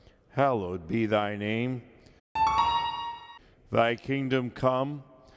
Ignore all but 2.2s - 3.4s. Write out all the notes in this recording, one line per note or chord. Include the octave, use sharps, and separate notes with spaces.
A5
C#6
A#5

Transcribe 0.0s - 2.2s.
hallowed be thy name.